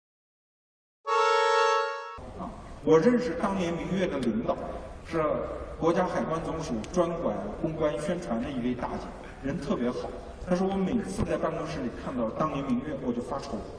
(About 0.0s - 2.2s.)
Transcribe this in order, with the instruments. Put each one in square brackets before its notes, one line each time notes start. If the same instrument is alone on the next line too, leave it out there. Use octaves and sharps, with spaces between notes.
[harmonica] A4 A#4 C#5